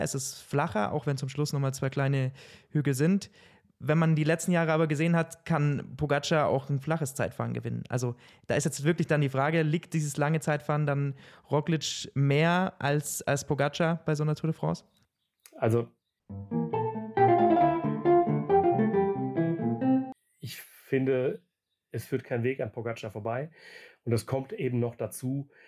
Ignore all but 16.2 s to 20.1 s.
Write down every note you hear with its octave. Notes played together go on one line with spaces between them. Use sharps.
G2
E3 A#3
A#2 A4 A5
A3
A#2 G4 G5
F4 F5
A3 F4 F5
E4 E5
F5
D2 E4 E5
D3 A3
D2 F4 F5
D3 A3
F2 G4 G5
F4 F5
C3 G3
A3 A4
F2 G3 G4
C3 G3
C2 E3 E4
A#2 A3
C2 C4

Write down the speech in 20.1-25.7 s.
ich finde, es führt kein Weg an Pogacar vorbei. Und das kommt eben noch dazu.